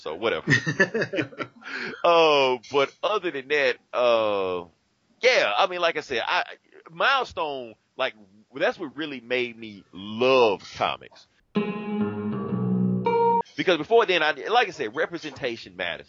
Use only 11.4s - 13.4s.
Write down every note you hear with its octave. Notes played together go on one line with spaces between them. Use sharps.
G#3
G#2
C2
B1
A#4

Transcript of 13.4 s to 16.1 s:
Because before then, I like I said, representation matters.